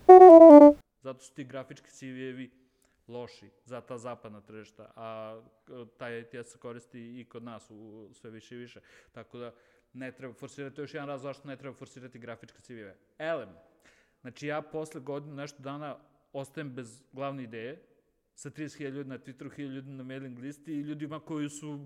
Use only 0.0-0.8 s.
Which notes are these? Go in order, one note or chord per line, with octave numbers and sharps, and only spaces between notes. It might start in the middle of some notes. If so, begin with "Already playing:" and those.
F#4
F#4
E4
E4
D4
D4